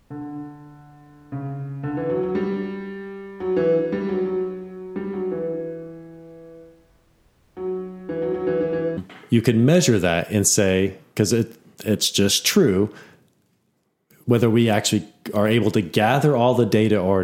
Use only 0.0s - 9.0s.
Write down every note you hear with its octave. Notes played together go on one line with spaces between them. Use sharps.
D3
C#3
D3
E3
F#3
F#3
G3
F#3
E3
G3
F#3
F#3
G3
F#3
E3
F#3
E3
F#3
F#3
E3
E3
E3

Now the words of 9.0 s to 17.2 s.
you can measure that and say because it it's just true. Whether we actually are able to gather all the data or